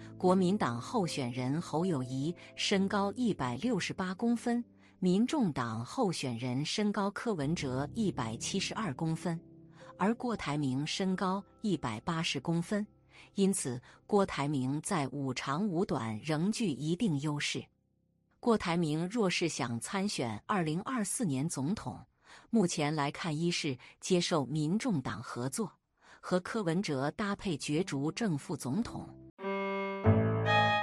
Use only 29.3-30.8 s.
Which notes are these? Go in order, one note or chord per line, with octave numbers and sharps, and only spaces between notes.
G3
A1 A3
D#5 G#5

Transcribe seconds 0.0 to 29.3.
国民党候选人侯友谊身高一百六十八公分。民众党候选人身高柯文哲一百七十二公分，而郭台铭身高一百八十公分，因此郭台铭在五长五短仍具一定优势。郭台铭若是想参选二零二四年总统，目前来看，一是接受民众党合作，和柯文哲搭配角逐正副总统；